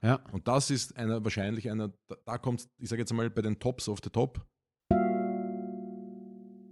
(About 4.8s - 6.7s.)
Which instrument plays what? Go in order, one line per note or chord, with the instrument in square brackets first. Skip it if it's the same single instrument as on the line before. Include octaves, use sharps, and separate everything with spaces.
[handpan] G3 A#3 F4 F#4 E5 F5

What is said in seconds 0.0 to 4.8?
Ja. Und das ist einer, wahrscheinlich einer, da, da kommt, ich sage jetzt mal, bei den Tops of the Top,